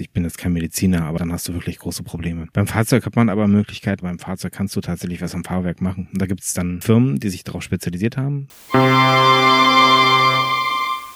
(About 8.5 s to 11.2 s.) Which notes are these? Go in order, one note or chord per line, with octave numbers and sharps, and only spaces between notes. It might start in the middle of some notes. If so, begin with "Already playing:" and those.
C3 C6 D6